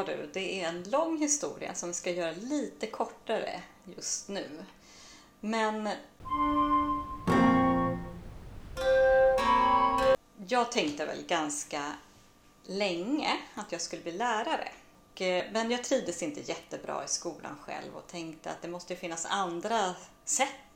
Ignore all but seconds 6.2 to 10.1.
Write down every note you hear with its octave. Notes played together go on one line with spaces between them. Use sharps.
D4 C6
F2 A#2 C4 A#4 C#6
F4 G4 C5
A#3 C4 C#5 B5
C3 G3 C5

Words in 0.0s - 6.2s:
du, det är en lång historia som vi ska göra lite kortare just nu. Men